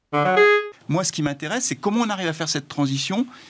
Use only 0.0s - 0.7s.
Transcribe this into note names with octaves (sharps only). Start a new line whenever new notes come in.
D3
F#3
G#4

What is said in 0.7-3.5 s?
moi, ce qui m'intéresse, c'est comment on arrive à faire cette transition.